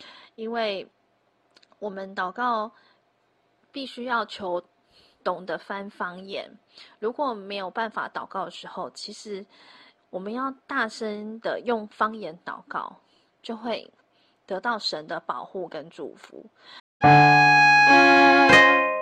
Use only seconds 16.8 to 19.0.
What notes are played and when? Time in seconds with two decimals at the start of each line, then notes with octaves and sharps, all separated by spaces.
17.04 D3 G#5
17.87 C#4 F4
18.49 C5 D#5